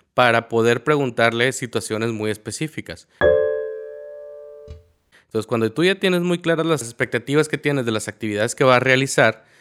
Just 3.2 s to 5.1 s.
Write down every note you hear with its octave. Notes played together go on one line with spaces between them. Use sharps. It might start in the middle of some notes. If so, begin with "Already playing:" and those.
A4 C5 D5 G#6